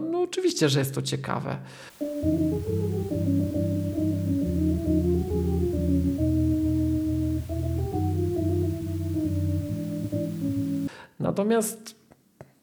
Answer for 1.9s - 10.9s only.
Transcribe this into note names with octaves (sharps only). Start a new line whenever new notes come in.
D4
F2 C#3 E3 D#4
E4
D#4
G#4
G2 E3 A4
G#4
F#4
G4
G2 E3 D4
C#4
D4
G2 E3 D4
D4
E4
G2 E3 D#4
D4
C#4
E2 C#3 F3 D4
D#4
E4
E2 C#3 F3 D#4
F4
F#4
E2 C#3 F3 G#4
G4
F4
E2 C#3 F3 D4
C#4
C#4
E2 B2 D#4
E2 B2
E2 B2
E2 B2 E4
E4
G4
F#2 D#3 F#4
F4
F#2 D#3 E4
F4
E4
F#2 D#3
D#4
F#2 D#3 D4
G#2 E3
G#2 E3 D4
C#4
G#2 E3